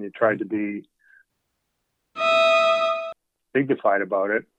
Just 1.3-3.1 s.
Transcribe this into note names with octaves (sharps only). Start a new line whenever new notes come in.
E5 D#6